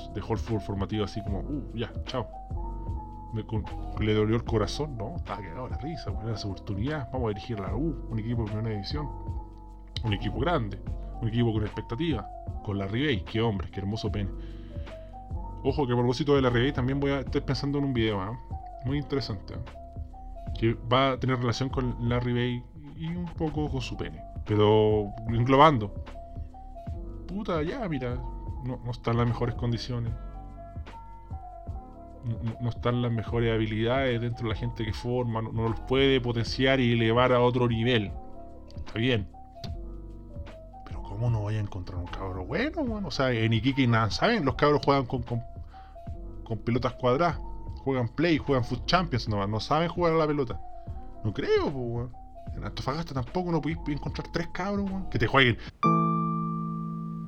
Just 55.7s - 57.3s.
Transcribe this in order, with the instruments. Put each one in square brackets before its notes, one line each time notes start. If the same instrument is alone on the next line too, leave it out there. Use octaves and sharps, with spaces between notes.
[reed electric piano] E3 A3 D6